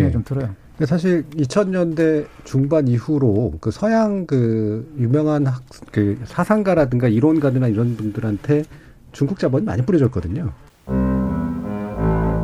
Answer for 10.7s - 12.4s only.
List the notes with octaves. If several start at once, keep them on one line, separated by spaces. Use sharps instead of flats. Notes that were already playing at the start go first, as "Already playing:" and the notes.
C2
E2
G#2
A1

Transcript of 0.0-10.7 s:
생각이 좀 들어요. 근데 사실 2000년대 중반 이후로 그 서양 그 유명한 학, 그 사상가라든가 이론가들이나 이런 분들한테 중국 자본이 많이 뿌려졌거든요.